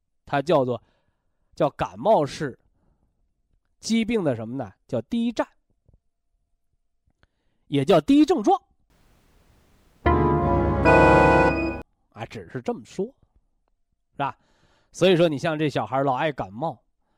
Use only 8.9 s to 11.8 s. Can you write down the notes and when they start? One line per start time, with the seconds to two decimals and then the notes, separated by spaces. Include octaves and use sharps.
10.06 D#2 B2 D3 G#3 F4 B5
10.40 G1 C#2 C#4
10.85 D#3 F3 E4 B4 D#7